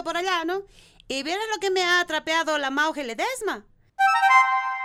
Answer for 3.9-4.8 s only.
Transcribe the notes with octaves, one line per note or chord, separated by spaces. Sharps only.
G5
E6
A#5
G5
C6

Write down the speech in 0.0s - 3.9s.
por allá, ¿no? Y vieron lo que me ha atrapeado la Mauge Ledesma.